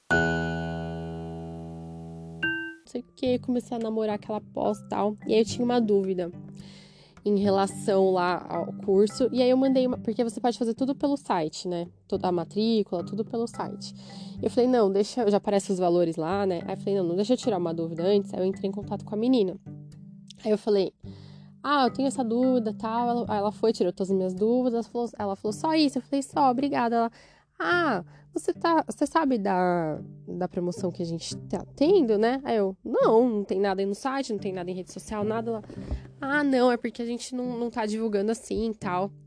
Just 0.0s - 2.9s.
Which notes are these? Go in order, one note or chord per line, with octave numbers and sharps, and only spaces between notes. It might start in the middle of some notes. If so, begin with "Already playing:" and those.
E2 F#6
E4 G6 F7